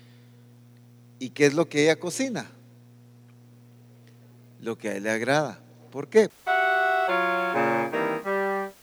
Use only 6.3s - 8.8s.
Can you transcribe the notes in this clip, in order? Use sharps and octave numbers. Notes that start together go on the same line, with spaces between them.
F#4 G4 E5 F#5
F#3 F4 C#5
A#2 C#3
D#3 E3 G3 A#3 C4 D#4
G3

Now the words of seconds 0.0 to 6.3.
¿Y qué es lo que ella cocina? Lo que a él le agrada. ¿Por qué?